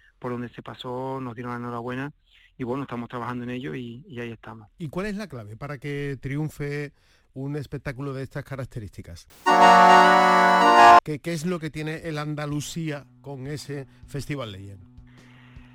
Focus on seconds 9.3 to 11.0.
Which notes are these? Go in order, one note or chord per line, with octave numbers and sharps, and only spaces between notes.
F#3 A#3 D4 F#4 A#5
A#5
A#5
B5
A#3 D4 F4 A#5
G#5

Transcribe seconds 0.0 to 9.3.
por donde se pasó nos dieron la enhorabuena y bueno, estamos trabajando en ello y ahí estamos. ¿Y cuál es la clave para que triunfe un espectáculo de estas características?